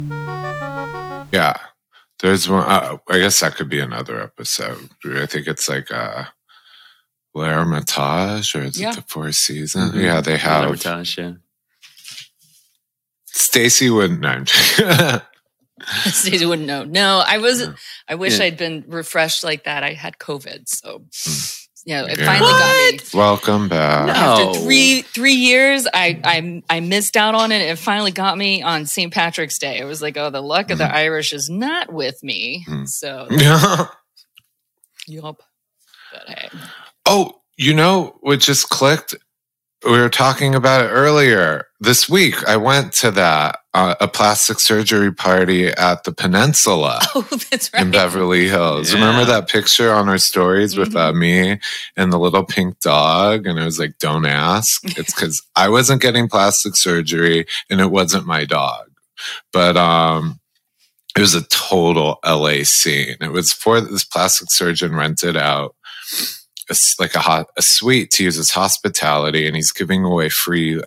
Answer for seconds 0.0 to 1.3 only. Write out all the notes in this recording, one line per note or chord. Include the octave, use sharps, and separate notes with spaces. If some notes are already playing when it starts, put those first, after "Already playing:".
Already playing: D3
A#4
F#4
D5
C#4
A#4
F#4
C#4